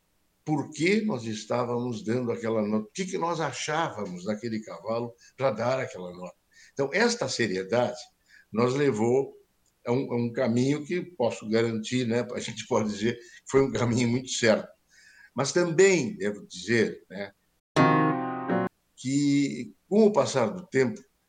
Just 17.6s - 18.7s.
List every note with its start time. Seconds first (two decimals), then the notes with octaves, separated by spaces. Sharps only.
17.76 C3 D#3 F3 C4 D#4 F#4
18.48 A#2 F#3 C4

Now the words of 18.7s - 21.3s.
que com o passar do tempo,